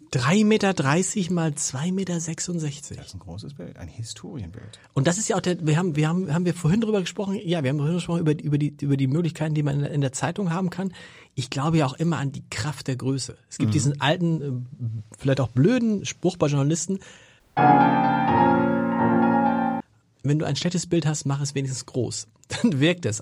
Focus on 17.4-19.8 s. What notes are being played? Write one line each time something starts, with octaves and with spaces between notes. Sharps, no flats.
C#3 F3 A#3 D4 F#5 G#5
G5 A5
G5 A5
A#2 F3 A#3 C#4 G#5 A#5
A#5
A#2 F3 A#3 C#4 G5 A5
G#5 A#5
G5 A5